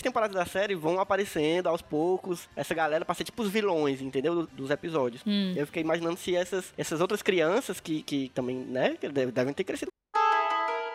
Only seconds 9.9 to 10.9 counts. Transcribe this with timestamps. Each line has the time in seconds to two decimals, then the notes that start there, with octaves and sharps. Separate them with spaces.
10.15 G#4 A4
10.32 E4
10.50 E4
10.68 A#4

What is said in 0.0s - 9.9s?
temporadas da série vão aparecendo aos poucos, essa galera pra ser tipo os vilões, entendeu? Dos episódios. Hum. Eu fiquei imaginando se essas, essas outras crianças que, que também, né, devem ter crescido